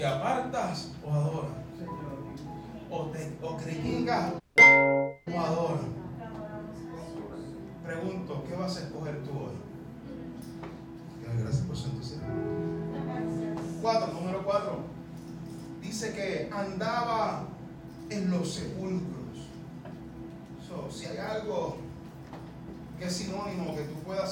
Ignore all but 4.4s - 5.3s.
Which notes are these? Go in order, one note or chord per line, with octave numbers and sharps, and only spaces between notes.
C#3 A#4 F5 A#5 C7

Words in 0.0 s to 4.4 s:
apartas o adoras. O, te, o critican